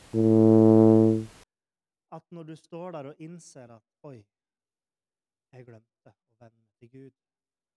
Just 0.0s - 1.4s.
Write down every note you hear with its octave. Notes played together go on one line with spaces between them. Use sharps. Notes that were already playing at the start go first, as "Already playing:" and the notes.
A2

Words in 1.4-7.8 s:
At når du står der og innser at Oi, jeg glemte å vende til Gud,